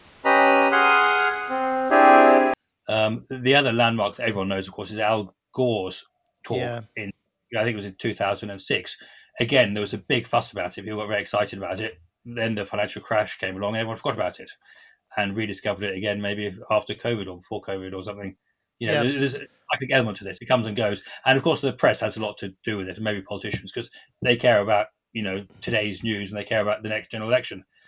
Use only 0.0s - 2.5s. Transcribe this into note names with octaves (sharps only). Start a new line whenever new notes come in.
C#4 G4 B4 D#5 A#5 B5
G#4 F#5 C6 D#6 F6
C4
C4 D4 E4 G4 G#4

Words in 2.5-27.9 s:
Um, the other landmark that everyone knows, of course, is Al Gore's talk Yeah. in, I think it was in 2006. Again, there was a big fuss about it. People got very excited about it. Then the financial crash came along, and everyone forgot about it, and rediscovered it again, maybe after COVID or before COVID or something. You know, Yeah. there's I think element to this. It comes and goes, and of course, the press has a lot to do with it, and maybe politicians because they care about you know today's news and they care about the next general election.